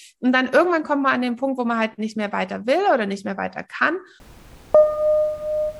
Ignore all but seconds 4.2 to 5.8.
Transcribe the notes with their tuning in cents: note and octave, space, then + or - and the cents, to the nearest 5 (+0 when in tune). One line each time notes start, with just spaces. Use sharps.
D#5 -40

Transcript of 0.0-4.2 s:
Und dann irgendwann kommt man an den Punkt, wo man halt nicht mehr weiter will oder nicht mehr weiter kann.